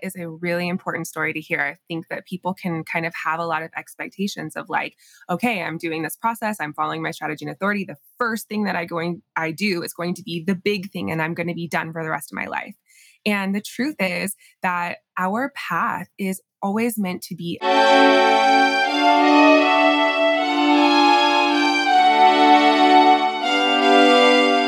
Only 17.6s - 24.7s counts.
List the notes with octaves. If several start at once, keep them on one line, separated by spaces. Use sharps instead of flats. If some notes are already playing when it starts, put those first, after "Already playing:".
Already playing: A3 C#4 F#4 A4
G5
G5
D4 F#4 A4 F5
D#5
E5
D4 F4 A4 F#5
G#5
G5
A3 D4 F#4 A4 F#5
B3 D4 G4 F5
F5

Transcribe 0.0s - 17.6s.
is a really important story to hear. I think that people can kind of have a lot of expectations of like, okay, I'm doing this process, I'm following my strategy and authority. The first thing that I going I do is going to be the big thing and I'm going to be done for the rest of my life. And the truth is that our path is always meant to be